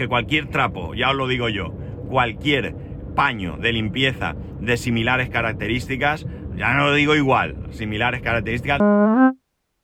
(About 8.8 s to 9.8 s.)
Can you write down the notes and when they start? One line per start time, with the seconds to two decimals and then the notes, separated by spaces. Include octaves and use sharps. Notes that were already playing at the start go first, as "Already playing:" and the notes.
Already playing: G#3
9.07 A3
9.17 C4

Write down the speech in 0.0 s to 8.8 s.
que cualquier trapo, ya os lo digo yo, cualquier paño de limpieza de similares características, ya no lo digo igual, similares características,